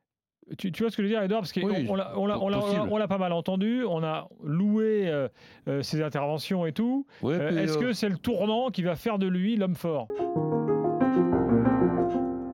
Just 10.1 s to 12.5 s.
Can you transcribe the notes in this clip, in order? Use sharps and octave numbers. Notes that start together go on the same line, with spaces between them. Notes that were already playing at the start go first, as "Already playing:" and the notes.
Already playing: G#4
F4
D#3
A#3
G#4
F4
C4
F3
C2
A#2
C4
F3
F4
C4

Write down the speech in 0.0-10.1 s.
tu, tu vois ce que je veux dire, Edouard? Parce qu'on Oui, on l'a- pas mal entendu, on a loué euh, euh, ses interventions et tout. Est-ce que c'est le tournant qui va faire de lui l'homme fort?